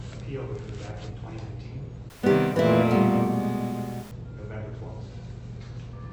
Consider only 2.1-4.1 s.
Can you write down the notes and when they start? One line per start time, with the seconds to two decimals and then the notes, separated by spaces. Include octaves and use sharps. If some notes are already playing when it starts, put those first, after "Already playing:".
2.23 C3 D#3 G3 B3 G4
2.56 F2 A#2 E3 A3 E4
2.91 B2 G3
3.30 G#3